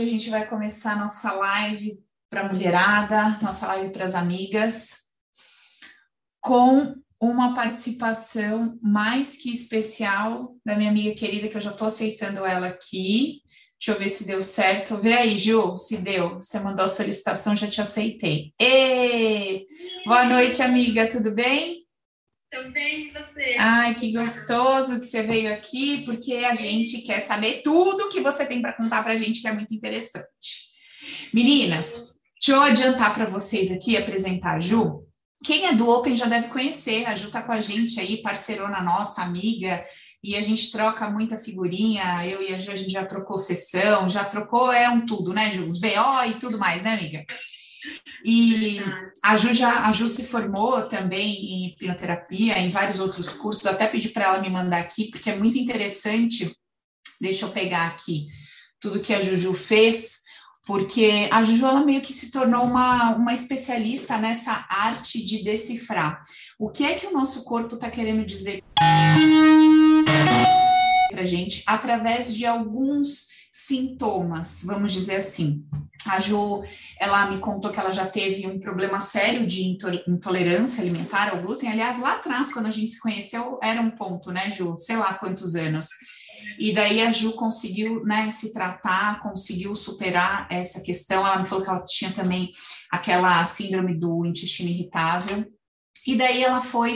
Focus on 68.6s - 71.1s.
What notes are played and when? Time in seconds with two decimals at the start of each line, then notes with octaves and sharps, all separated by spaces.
68.78 D#3 G#5
69.16 D#4
70.08 D3 D#4
70.27 A#2 F#4
70.44 F#5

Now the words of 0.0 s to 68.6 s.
a gente vai começar nossa live para a mulherada, nossa live para as amigas com uma participação mais que especial da minha amiga querida, que eu já estou aceitando ela aqui. Deixa eu ver se deu certo. Vê aí, Ju, se deu. Você mandou a solicitação, já te aceitei. E Boa noite, amiga, tudo bem? Também, e você? Ai, que gostoso que você veio aqui, porque a gente quer saber tudo que você tem para contar para a gente, que é muito interessante. Meninas, deixa eu adiantar para vocês aqui, apresentar a Ju. Quem é do Open já deve conhecer, a Ju tá com a gente aí, parceirona nossa, amiga, e a gente troca muita figurinha, eu e a Ju, a gente já trocou sessão, já trocou, é um tudo, né, Ju? Os BO e tudo mais, né, amiga? E a Ju, já, a Ju se formou também em hipnoterapia, em vários outros cursos, até pedi para ela me mandar aqui, porque é muito interessante, deixa eu pegar aqui tudo que a Juju fez, porque a Juju ela meio que se tornou uma, uma especialista nessa arte de decifrar o que é que o nosso corpo está querendo dizer